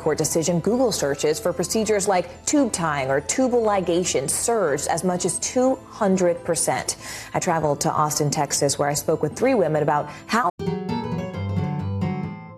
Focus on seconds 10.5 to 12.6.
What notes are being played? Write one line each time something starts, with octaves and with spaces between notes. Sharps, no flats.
G4
F#3
A#2 A4
B4
F#3
C#5
G2 C5
C5
D3 F#3
C5
G2 B4
D3 F#3 C5
A2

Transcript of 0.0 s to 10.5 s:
Court decision, Google searches for procedures like tube tying or tubal ligation surged as much as 200%. I traveled to Austin, Texas, where I spoke with three women about how